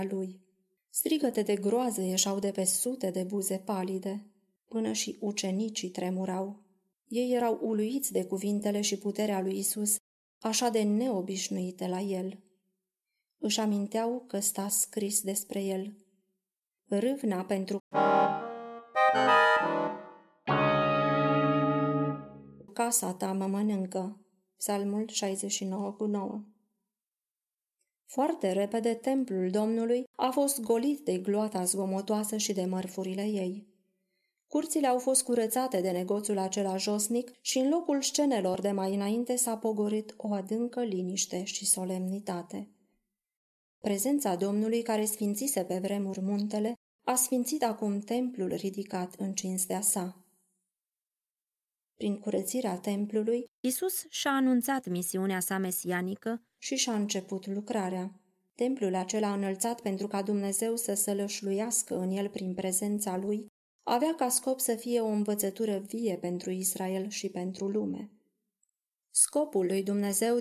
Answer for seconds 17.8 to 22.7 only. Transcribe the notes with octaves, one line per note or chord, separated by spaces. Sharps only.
D#3 G3 G#3 C#4
A#3
C5 D#5 G5
C3 G#3 C4 A4 F#6 G6
A#4 D#5 G#5 A5 B5 D#6
E3 F#3 G#3 D4
C#2 D3 C#4 F#4 D#5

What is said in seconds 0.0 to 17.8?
lui. Strigăte de groază ieșau de pe sute de buze palide, până și ucenicii tremurau. Ei erau uluiți de cuvintele și puterea lui Isus, așa de neobișnuite la el. Își aminteau că sta scris despre el. Râvna pentru